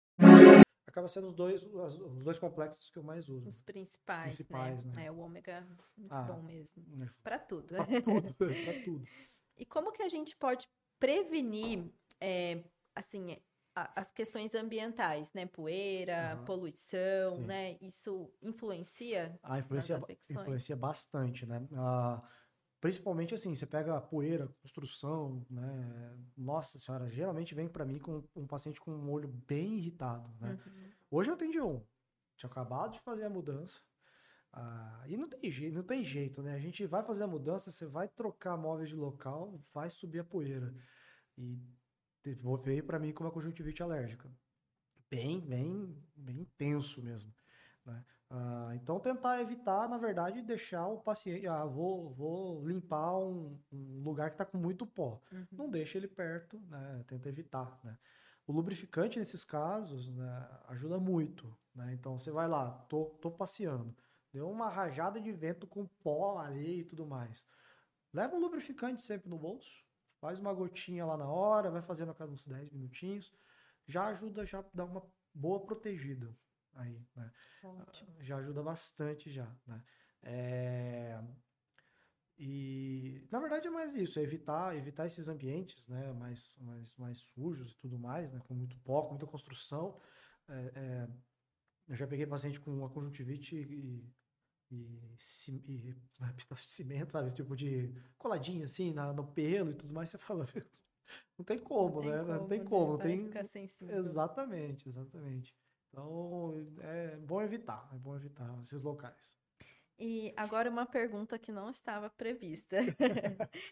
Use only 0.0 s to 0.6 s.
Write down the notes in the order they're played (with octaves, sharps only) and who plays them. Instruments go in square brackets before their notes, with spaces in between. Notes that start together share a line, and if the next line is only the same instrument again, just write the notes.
[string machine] F3 G#3 C#4 F#4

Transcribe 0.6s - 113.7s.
acaba sendo os dois, os dois complexos que eu mais uso. Os principais, Os principais, né? né? É, o ômega muito Ah. bom mesmo. né? Pra tudo. Pra tudo, pra tudo. E como que a gente pode prevenir, é, assim, as questões ambientais, né? Poeira, Aham. poluição, Sim. né? Isso influencia? Ah, influencia, influencia bastante, né? Ah, principalmente assim, você pega a poeira, construção, né? Nossa senhora, geralmente vem para mim com um paciente com um olho bem irritado, né? Uhum. Hoje eu atendi um, tinha acabado de fazer a mudança. Ah, e não tem jeito, não tem jeito, né? A gente vai fazer a mudança, você vai trocar móveis de local, vai subir a poeira. E veio para mim com uma conjuntivite alérgica. Bem, bem, bem tenso mesmo. né? Ah, então tentar evitar, na verdade, deixar o paciente. Ah, vou, vou limpar um, um lugar que está com muito pó. Uhum. Não deixa ele perto, né? Tenta evitar, né? O lubrificante nesses casos, né, ajuda muito, né? Então você vai lá, tô, tô passeando, deu uma rajada de vento com pó, areia e tudo mais. Leva um lubrificante sempre no bolso, faz uma gotinha lá na hora, vai fazendo a cada uns 10 minutinhos, já ajuda já a dar uma boa protegida aí, né? Ótimo. já ajuda bastante já, né? É, E na verdade é mais isso, é evitar, evitar esses ambientes, né, mais, mais, mais sujos e tudo mais, né, com muito pó, com muita construção. É, é, Eu já peguei paciente com uma conjuntivite e, e, e pedaço de cimento, sabe, tipo de coladinha assim na, no pelo e tudo mais. Você fala, não tem como, né? Não tem né? como, Vai tem ficar sensível. Exatamente, exatamente. Então, é bom evitar, é bom evitar esses locais. E agora uma pergunta que não estava prevista.